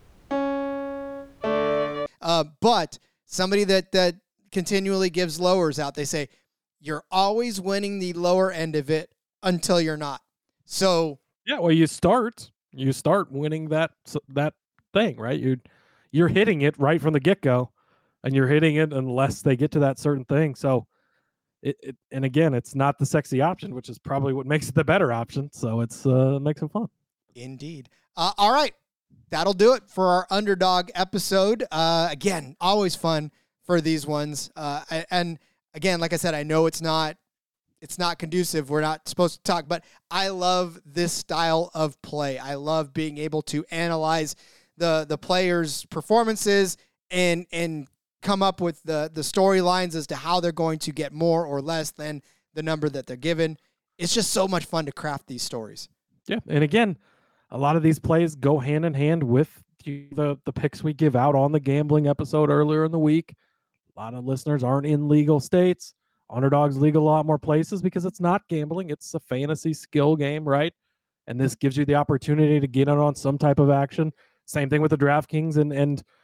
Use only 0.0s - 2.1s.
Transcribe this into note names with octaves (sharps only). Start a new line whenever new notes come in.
C#4
D3 A3 D5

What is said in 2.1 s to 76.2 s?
Uh, but somebody that that continually gives lowers out, they say you're always winning the lower end of it until you're not. So Yeah, well, you start you start winning that that thing, right? You you're hitting it right from the get go, and you're hitting it unless they get to that certain thing. So, it, it and again, it's not the sexy option, which is probably what makes it the better option. So it's uh makes it fun. Indeed. Uh, all right. That'll do it for our underdog episode. Uh, again, always fun for these ones. Uh, and again, like I said, I know it's not it's not conducive. We're not supposed to talk, but I love this style of play. I love being able to analyze the the players' performances and and come up with the the storylines as to how they're going to get more or less than the number that they're given. It's just so much fun to craft these stories. Yeah, and again, a lot of these plays go hand in hand with the the, picks we give out on the gambling episode earlier in the week. A lot of listeners aren't in legal states. Underdogs legal a lot more places because it's not gambling; it's a fantasy skill game, right? And this gives you the opportunity to get in on some type of action. Same thing with the DraftKings and and